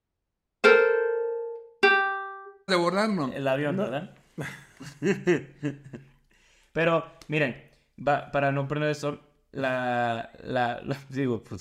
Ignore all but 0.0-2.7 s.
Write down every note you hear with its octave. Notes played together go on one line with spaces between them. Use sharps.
A4 A#4 C5
G4